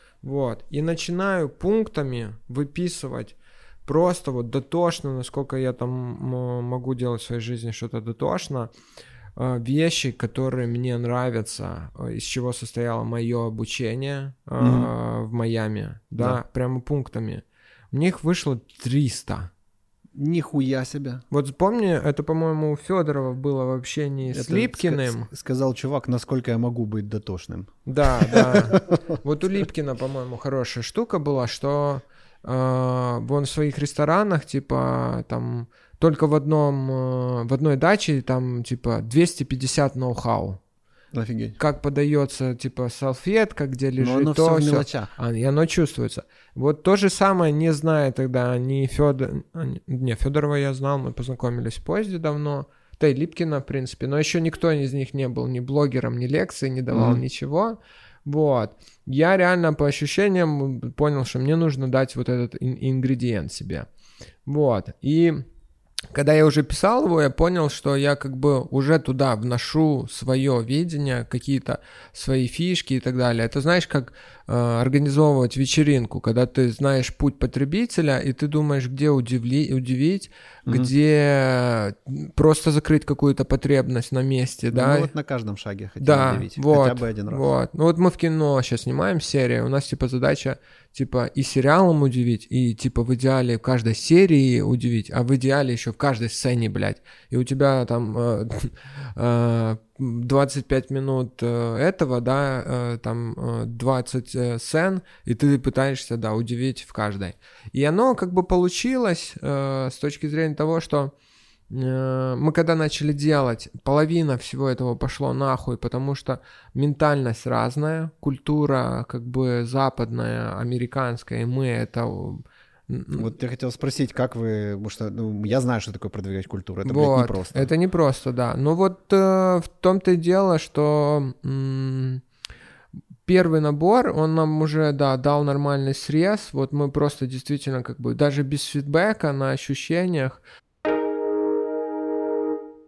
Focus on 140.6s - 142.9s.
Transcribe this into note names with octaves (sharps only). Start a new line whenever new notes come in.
D#4 G#4 A#4